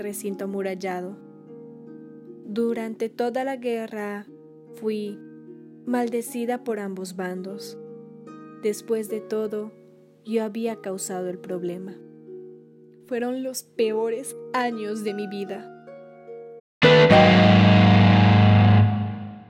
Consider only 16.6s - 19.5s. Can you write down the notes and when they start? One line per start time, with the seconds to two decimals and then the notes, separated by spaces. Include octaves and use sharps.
16.83 D#2 A3 D4 B4
17.11 G#2 F#3 A#3 D#5 G5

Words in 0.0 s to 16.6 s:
recinto amurallado. Durante toda la guerra fui maldecida por ambos bandos. Después de todo, yo había causado el problema fueron los peores años de mi vida.